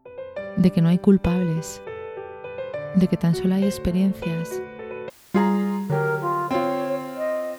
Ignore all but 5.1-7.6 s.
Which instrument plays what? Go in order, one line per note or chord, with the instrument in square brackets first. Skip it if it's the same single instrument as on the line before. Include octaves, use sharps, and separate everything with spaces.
[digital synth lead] G3 [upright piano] F4 G#4 A#5
[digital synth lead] D3 [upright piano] F#3 G4 [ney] A#4
[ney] F4
[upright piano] C4 F4 [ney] C#5
[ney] D#5